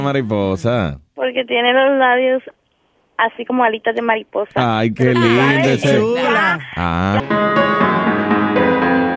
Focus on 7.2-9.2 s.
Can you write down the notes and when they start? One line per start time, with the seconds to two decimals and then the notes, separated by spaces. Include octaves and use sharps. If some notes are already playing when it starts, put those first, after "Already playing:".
Already playing: C#3
7.30 G#3
7.56 G#3 C#5
7.80 F#2
8.07 G#2
8.31 G#2
8.56 F2 B4
8.82 F2